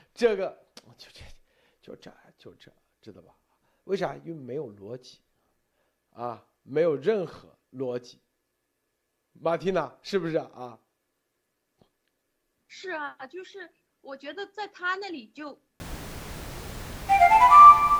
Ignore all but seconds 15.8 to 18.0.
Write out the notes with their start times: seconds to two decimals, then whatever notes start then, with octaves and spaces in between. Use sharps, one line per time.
17.10 G5
17.20 F5
17.30 A5
17.40 B5
17.50 D6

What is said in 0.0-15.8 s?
这个就这。就这就这，知道吧？为啥？因为没有逻辑，啊，没有任何逻辑。马蒂娜，是不是啊？是啊，就是我觉得在他那里就